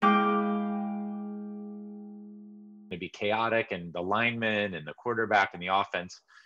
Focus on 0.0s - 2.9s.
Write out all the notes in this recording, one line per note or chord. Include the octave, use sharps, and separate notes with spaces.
G#3 E4 F5 G5 D6